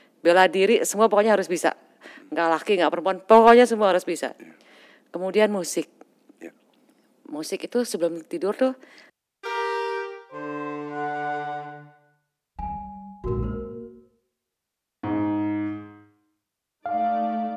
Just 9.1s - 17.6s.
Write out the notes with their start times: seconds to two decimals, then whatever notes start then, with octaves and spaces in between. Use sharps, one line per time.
9.43 G4 A#4
10.32 D3 C5
10.91 F#5
12.59 G3 G#5
13.24 A#1 G#2 F#4 A#4
13.43 A#3 A#4 C5
15.03 G#2
16.86 A3 D#4 D5 F5